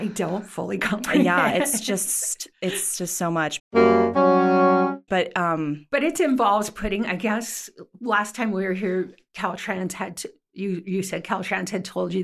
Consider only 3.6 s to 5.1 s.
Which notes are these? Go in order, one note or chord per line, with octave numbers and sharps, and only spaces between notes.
F#2 G3 A#3
F#3 G3 C#4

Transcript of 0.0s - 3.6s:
I don't fully comprehend. Yeah, it's just it's just so much.